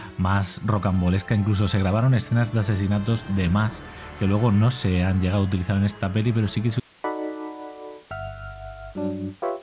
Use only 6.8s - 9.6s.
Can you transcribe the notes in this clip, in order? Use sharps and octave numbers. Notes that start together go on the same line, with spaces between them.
D#4 F#4 A4 D5 F#5 B5
G1 E5 F#5 F6
G2 F#3 D4
F4 G4 B4 C#5 E5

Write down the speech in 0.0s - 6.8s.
más rocambolesca, incluso se grabaron escenas de asesinatos de más, que luego no se han llegado a utilizar en esta peli, pero sí que se